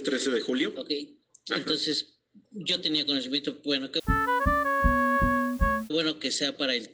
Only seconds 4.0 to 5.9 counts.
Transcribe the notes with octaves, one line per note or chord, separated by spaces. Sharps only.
C#4 A4
B4
C#5
C#4 D5
C#5
B3
B3
A3 C#5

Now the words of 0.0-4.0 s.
13 de julio. Ok, entonces yo tenía conocimiento, bueno, qué